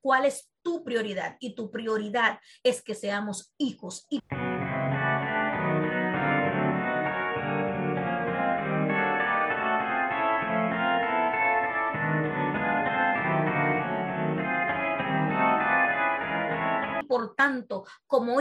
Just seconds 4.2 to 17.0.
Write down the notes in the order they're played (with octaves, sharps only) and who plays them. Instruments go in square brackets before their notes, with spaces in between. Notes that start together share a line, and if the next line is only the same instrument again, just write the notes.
[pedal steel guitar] C#3 F#3 B3
C#3 E3 G#3 C4 E4
A3 C#4 F#4 B4 D5
A3 D4 G4 B4
D#3 F#3 B3 D#4
F#3 B3 D#4
D3 G3 C4 F4 A#4
D3 F#3 A3 C4
B3 D#4 F#4
C#4 F#4 A#4 C#5
D3 G3 A#3
D3 F#3 A#3
F3 A#3 C#4
G#3 C4 F4
D#3 G3 C4
A#3 D4 F#4 A4 C#5
A#3 D#4 G4 B4 D5
A3 C#4 F#4 A4
C4 F4 G#4 C5
C#4 E4 A4 C#5
F3 A3 C#4
C4 F4 A#4
B3 E4 A4
C#4 F4 A4
C#4 E4 A4 D5
D#3 G#3 B3 D4
D3 F#3 B3 D4
G#3 B3 D4 F4 G#4
C4 F4 A4 C5
D#3 F#3 B3 E4 G4
D3 F3 A#3 D#4 F#4
F#3 A3 C#4
D#3 F#3 A3 C4
C4 F4 G#4 C5
C#4 E4 G#4
D#3 G3 C4
A3 C4 D#4 F#4 A4
C4 F4 G#4 B4 D5
C#4 E4 G#4 B4
E3 G#3 C#4 F4 A#4
G#3 C4 E4 A4 C#5
C#4 E4 G#4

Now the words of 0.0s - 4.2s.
cuál es tu prioridad y tu prioridad es que seamos hijos y